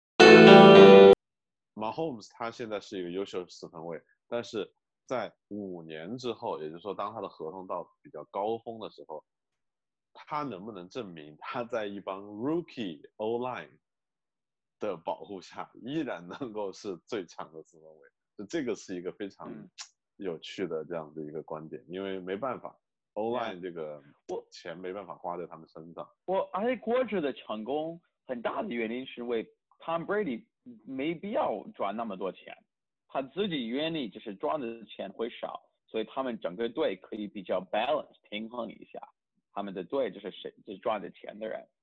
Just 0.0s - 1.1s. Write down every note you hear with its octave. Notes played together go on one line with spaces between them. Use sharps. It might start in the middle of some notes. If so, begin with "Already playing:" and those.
A1 F#4 A4
G3
G2